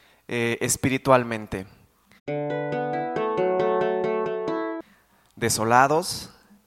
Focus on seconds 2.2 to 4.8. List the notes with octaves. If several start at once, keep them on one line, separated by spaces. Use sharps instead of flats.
D3
B4
B3
E4
A3
F#3
A3
A3
A3
A3
E4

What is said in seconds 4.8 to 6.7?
Desolados,